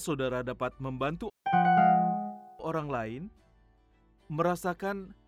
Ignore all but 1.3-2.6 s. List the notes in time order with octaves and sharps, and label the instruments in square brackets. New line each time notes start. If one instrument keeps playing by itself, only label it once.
[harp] G5
F3 F#5
F#5
G#3 F5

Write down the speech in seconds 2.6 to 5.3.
orang lain merasakan